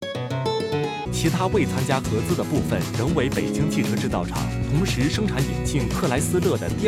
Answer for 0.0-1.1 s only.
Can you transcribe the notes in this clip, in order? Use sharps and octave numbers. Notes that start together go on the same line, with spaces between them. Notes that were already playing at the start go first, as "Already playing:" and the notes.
C#5
B2
C3
A4
A4
D3
G#4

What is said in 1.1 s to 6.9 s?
其他未参加合资的部分仍为北京汽车制造厂，同时生产引进克莱斯勒的第。